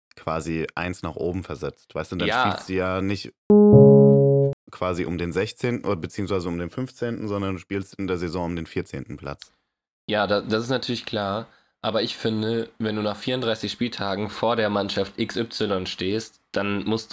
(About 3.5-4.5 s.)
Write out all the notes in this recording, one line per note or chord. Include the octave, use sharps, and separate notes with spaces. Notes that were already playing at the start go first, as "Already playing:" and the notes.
Already playing: G#3
C#3